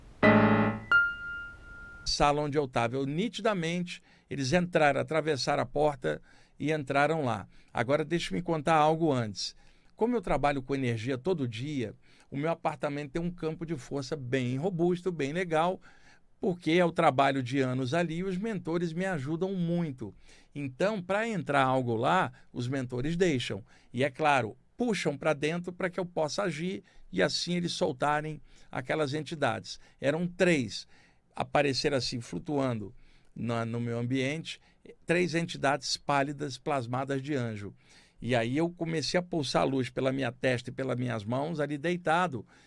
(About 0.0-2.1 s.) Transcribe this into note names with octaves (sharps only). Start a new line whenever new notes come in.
A1 G#3 A3 D4 D#5 B6
F6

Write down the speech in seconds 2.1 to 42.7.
sala onde eu estava. Eu nitidamente, eles entraram, atravessaram a porta e entraram lá. Agora deixe-me contar algo antes. Como eu trabalho com energia todo dia, o meu apartamento tem um campo de força bem robusto, bem legal, porque é o trabalho de anos ali e os mentores me ajudam muito. Então, para entrar algo lá, os mentores deixam. E é claro, puxam para dentro para que eu possa agir e assim eles soltarem aquelas entidades. Eram três, apareceram assim, flutuando na, no meu ambiente, três entidades pálidas plasmadas de anjo. E aí eu comecei a pulsar a luz pela minha testa e pelas minhas mãos, ali deitado,